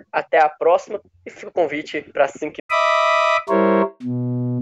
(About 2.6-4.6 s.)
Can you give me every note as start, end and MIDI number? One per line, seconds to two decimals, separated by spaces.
2.70 3.37 75
2.70 3.37 76
2.70 3.37 83
2.70 3.37 86
2.70 3.37 87
3.49 3.82 55
3.49 3.82 64
3.49 3.82 70
3.49 3.82 72
3.49 3.82 73
4.02 4.58 47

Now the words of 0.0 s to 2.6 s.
Até a próxima e fica o convite para 5